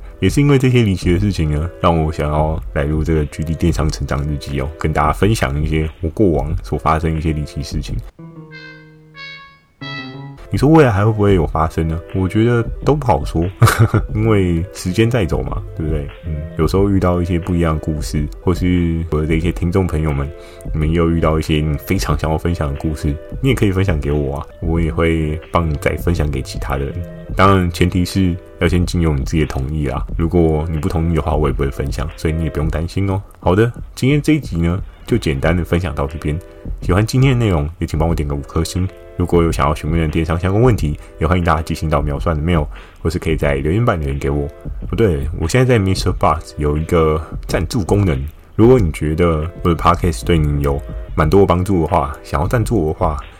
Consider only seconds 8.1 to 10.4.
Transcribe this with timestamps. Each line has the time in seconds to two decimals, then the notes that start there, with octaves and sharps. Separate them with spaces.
8.19 E3
8.36 D#3
8.52 C5
9.16 C#5
9.81 C#3 E5
9.98 C3
10.14 C#3